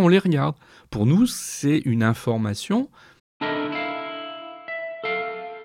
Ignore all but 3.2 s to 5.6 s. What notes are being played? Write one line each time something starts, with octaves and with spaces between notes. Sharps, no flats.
D4 E4 A4 A#4 D#5 E5
E4 F5
E5
A4 F5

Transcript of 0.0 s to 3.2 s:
on les regarde. Pour nous, c'est une information